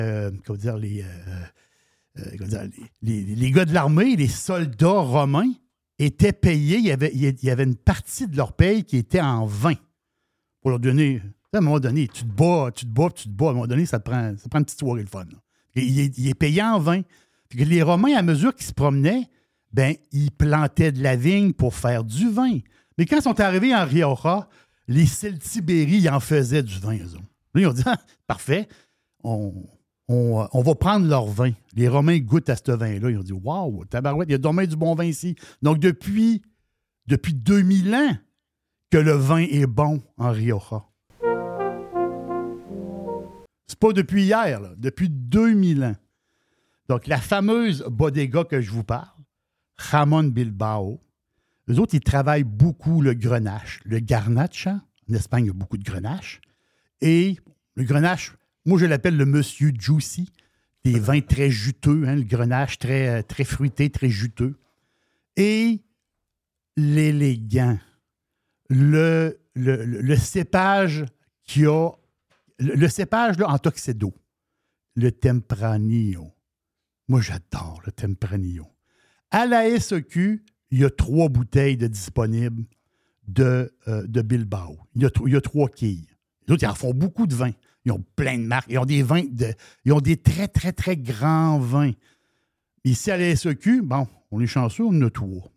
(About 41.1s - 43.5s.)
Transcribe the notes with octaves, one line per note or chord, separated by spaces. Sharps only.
A#2 F3 A#3 A#4
G4
A#2 F3 C4 F4
F4
F2 C3 G3
A#4